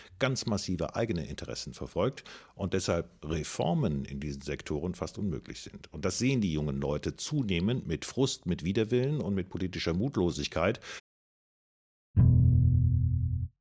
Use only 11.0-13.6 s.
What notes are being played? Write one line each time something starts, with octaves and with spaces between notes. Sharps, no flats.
F#1 E2 G2 B2